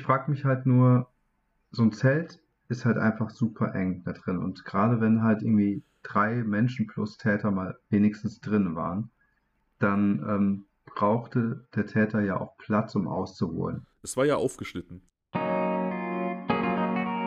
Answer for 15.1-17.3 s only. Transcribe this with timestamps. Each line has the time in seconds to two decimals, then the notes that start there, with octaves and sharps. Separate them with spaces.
15.35 F#3 A#3 C#4 D#4
15.91 F4
16.50 F#3 A#3 C#4 G#4
16.63 F4
16.77 D#4
16.96 F#4
17.06 A#4